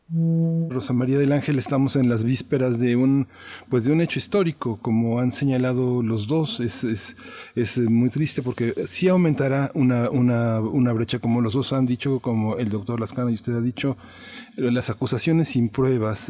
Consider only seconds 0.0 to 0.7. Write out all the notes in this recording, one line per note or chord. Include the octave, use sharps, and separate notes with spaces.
E3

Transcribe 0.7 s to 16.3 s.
Rosa María del Ángel. Estamos en las vísperas de un, pues de un hecho histórico, como han señalado los dos. Es, es, es muy triste porque sí aumentará una, una, una brecha, como los dos han dicho, como el doctor Lascana y usted ha dicho, las acusaciones sin pruebas,